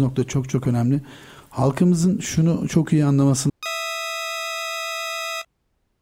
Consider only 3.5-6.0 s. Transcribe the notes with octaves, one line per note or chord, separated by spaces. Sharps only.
E5 D#6